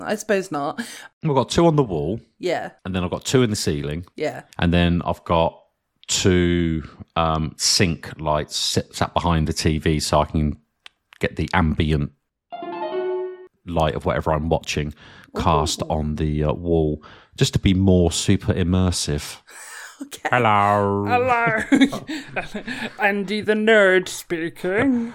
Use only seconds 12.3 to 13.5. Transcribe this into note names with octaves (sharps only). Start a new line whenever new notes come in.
F5
F4
A5
D#5
F#4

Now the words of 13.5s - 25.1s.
light of whatever I'm watching cast on the uh, wall, just to be more super immersive. Okay. Hello. Hello. Andy the nerd speaking.